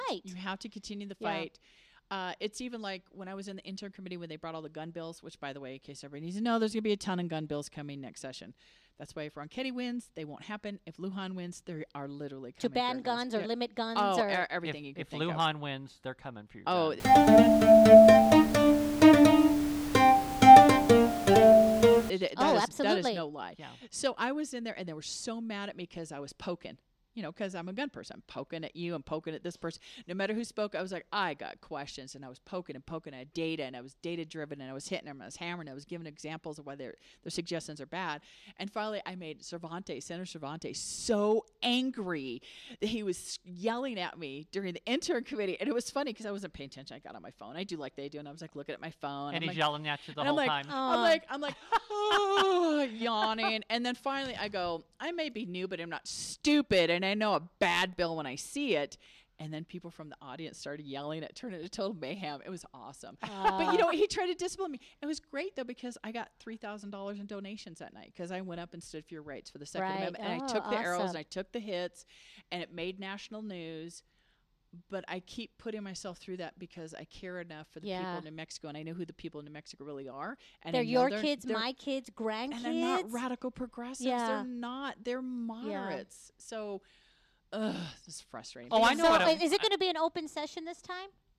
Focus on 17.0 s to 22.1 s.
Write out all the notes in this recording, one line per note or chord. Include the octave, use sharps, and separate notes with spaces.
C4
D4
A3
A#3
A3
A3
C4
D#4
D4
D#4
D4
D#4
C4
C4
D4
C4
A#3
G3
A3
A#3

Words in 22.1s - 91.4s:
it, it- Oh, that is- that absolutely. is no lie. Yeah. So I was in there, and they were so mad at me because I was poking. You know, because I'm a gun person. I'm poking at you. I'm poking at this person. No matter who spoke, I was like, I got questions, and I was poking and poking at data, and I was data driven, and I was hitting them, and I was hammering, I was giving examples of why their their suggestions are bad. And finally, I made Cervantes, Senator Cervantes, so angry that he was yelling at me during the interim committee, and it was funny because I wasn't paying attention. I got on my phone. I do like they do, and I was like looking at my phone. and I'm he's like, yelling at you the and whole I'm time. like, I'm like, I'm like, oh, yawning. And then finally I go, I may be new, but I'm not stupid. And I know a bad bill when I see it. And then people from the audience started yelling. It turned into total mayhem. It was awesome. But you know, what? he tried to discipline me. It was great though because I got three thousand dollars in donations that night because I went up and stood for your rights for the Second Right. Amendment, and I Oh, took the oh, arrows and I took the hits, and it made national news but I keep putting myself through that because I care enough for the people in New Mexico, and I know who the people in New Mexico really are. And they're your they're- kids, they're- my kids, grandkids. and they're not radical progressives. Yeah. They're not. They're moderates. So, ugh, this is frustrating. Oh, I know so what is it going to be an open session this time